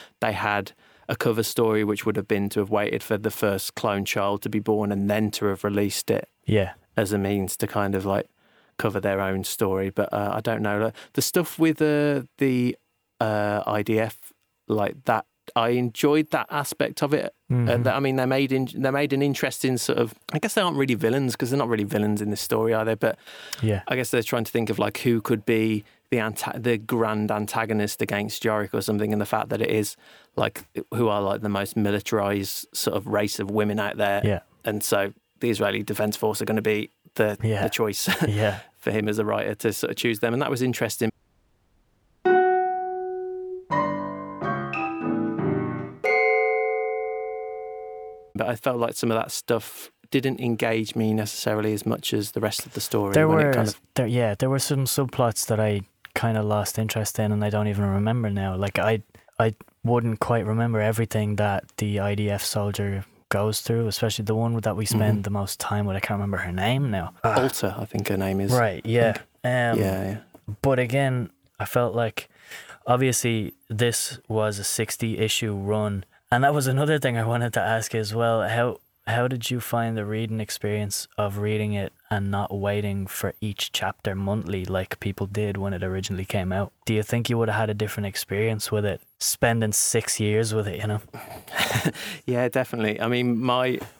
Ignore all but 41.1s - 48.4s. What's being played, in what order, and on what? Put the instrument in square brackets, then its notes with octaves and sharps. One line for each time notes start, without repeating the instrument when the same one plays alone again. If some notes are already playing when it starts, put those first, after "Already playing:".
[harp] F#4
[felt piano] G1 D4 B5 C6 A#6
C#2 F4 C#6 G6
E4 G5 D#6 E7
A2 D3 E3 A3 B3
G2 B2 D#3 F3
[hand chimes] A4 C5 F#5 C7 C#7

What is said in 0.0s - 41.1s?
they had a cover story, which would have been to have waited for the first clone child to be born and then to have released it yeah, as a means to kind of like cover their own story. But uh, I don't know the stuff with uh, the uh, IDF like that. I enjoyed that aspect of it. That- I mean, they made in, they made an interesting sort of. I guess they aren't really villains because they're not really villains in this story, are they? But yeah, I guess they're trying to think of like who could be the anta- the grand antagonist against Yorick or something, and the fact that it is like who are like the most militarized sort of race of women out there, yeah, and so the Israeli Defense Force are going to be the Yeah. the choice yeah. for him as a writer to sort of choose them, and that was interesting.